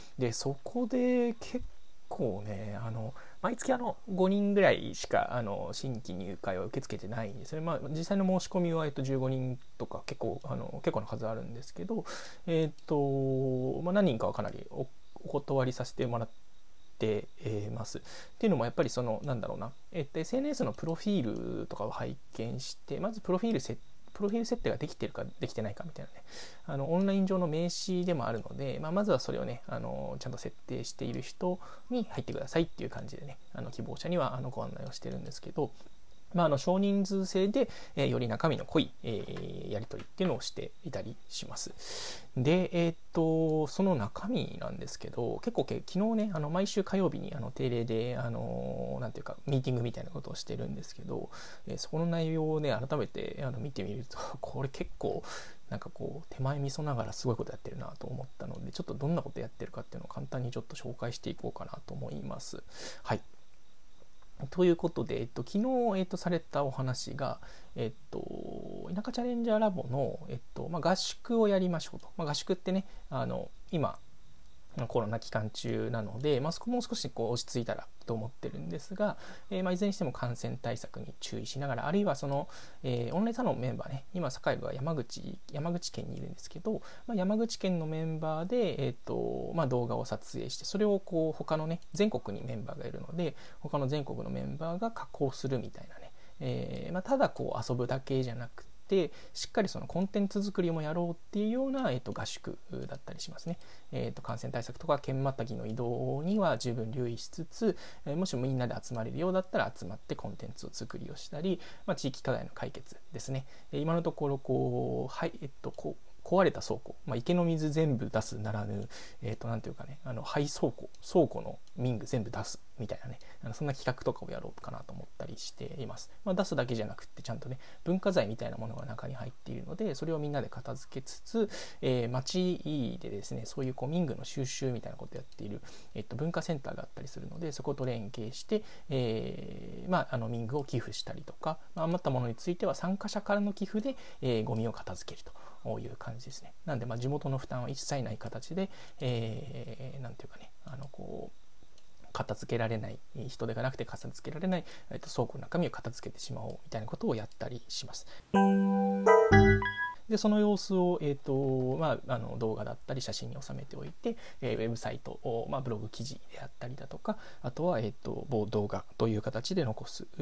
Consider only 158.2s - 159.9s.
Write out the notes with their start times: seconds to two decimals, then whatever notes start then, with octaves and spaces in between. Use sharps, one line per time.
158.34 G3 B4 G5
159.06 A4 A#4 D#5 E5 G5 B5
159.31 G1 G#2 G4 F#6 G#6 B6
159.62 B5 G#6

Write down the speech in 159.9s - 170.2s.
でその様子を、えーとまあ、あの動画だったり写真に収めておいて、えー、ウェブサイトを、まあ、ブログ記事であったりだとかあとは、えーと、と動画という形で残す